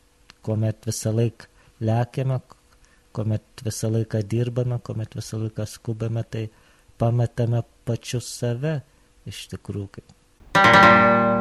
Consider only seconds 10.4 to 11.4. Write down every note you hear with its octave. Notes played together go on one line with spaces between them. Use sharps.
G3
A#2
G3
A#2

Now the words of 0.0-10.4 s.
kuomet visą laiką lėkiame, kuomet visą laiką dirbame, kuomet visą laiką skubame, tai pametame pačius save iš tikrųjų.